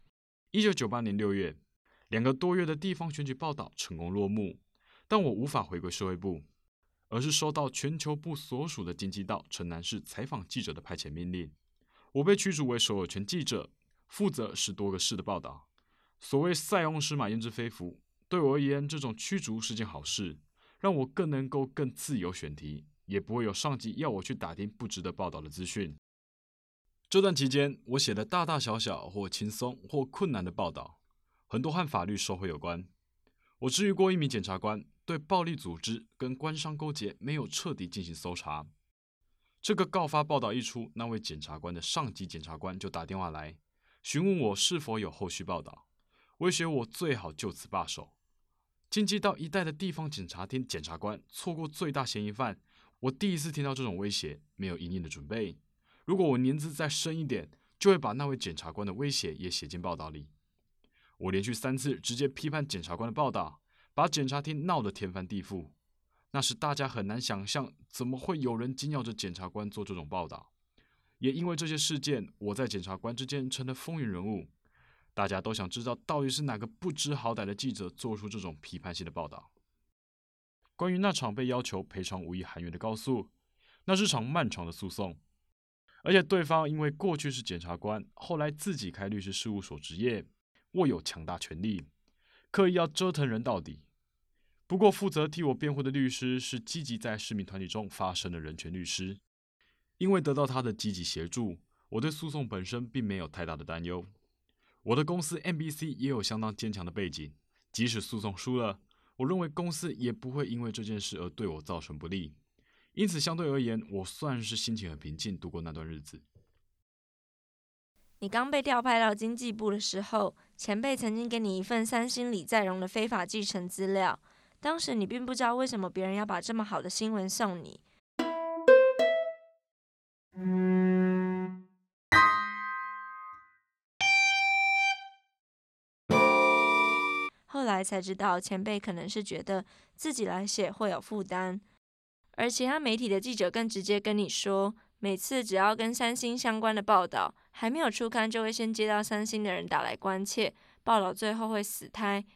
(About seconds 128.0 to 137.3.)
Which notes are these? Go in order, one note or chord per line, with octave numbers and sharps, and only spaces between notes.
E4
C5
E5
F#3
C6 D#6 G6 A#6 B6
G5
F#3 A3 C4 D4 A#4 B5 D6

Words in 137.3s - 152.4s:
后来才知道前辈可能是觉得自己来写会有负担。而其他媒体的记者更直接跟你说，每次只要跟三星相关的报道还没有出刊，就会先接到三星的人打来关切，报道最后会死胎。